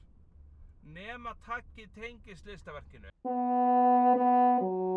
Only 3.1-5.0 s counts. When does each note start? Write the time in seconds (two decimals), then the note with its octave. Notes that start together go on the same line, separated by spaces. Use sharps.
3.26 B3
4.16 B3
4.61 F#3